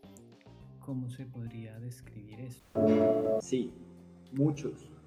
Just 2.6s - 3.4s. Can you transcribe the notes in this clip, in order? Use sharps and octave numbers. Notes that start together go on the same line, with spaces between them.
A#2 A3 D4 C#5 E5
C#5 E5
C#5 E5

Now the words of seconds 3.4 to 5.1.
Sí, muchos,